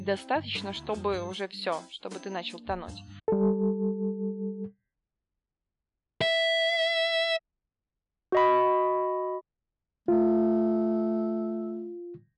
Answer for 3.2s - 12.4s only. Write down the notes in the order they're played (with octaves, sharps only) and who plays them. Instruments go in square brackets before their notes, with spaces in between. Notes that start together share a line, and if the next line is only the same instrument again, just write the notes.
[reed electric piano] G3 A4
[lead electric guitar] E5
[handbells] F#4 D#5 B5
[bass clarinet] A3 [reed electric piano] F4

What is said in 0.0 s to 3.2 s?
достаточно, чтобы уже все, чтобы ты начал тонуть.